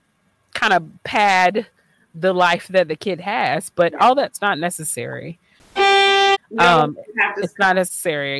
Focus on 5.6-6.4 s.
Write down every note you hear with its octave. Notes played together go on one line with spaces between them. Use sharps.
G4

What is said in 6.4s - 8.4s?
Um, It's not necessary.